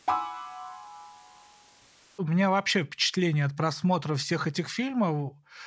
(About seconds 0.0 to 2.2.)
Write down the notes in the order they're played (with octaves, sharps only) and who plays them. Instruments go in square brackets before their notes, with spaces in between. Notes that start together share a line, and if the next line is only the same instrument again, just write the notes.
[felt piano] F#5 G#5 B5 C6 D6 E6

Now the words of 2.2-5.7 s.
У меня вообще впечатление от просмотра всех этих фильмов